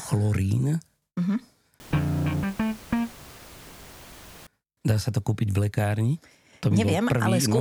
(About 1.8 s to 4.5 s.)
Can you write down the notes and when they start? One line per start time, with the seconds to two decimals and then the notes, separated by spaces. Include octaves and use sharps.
1.93 F2 D3 D#3
2.26 D#3
2.43 G3
2.59 A3
2.92 A#3